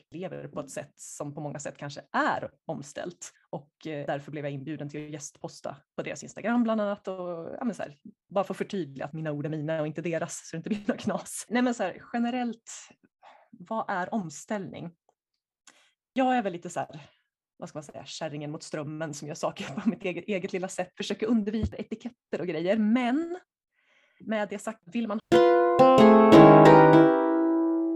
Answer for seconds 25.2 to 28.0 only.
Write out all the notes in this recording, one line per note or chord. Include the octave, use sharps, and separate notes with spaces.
F4 B4 C6
C4
A3 G#4
D#3 G#3 C#4 E4
G4 A#4 B4 D#5
E4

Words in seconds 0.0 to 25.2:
lever på ett sätt som på många sätt kanske är omställt. Och eh, därför blev jag inbjuden till att gästposta på deras Instagram bland annat. Och, ja, men, så här, bara för att förtydliga att mina ord är mina och inte deras så det inte blir något knas. Nej men så här, generellt, vad är omställning? Jag är väl lite så här, vad ska man säga, kärringen mot strömmen som gör saker på mitt eget, eget lilla sätt, försöker undvika etiketter och grejer. Men med det sagt, vill man